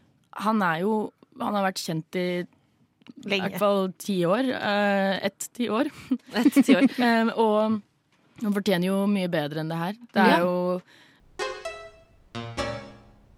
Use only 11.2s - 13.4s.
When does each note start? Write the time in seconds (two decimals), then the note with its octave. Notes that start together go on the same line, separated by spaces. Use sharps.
11.39 F#4 G#4 C5
11.65 E5
12.35 A#2
12.57 C#2 A#2 C#4 D5 E6 A6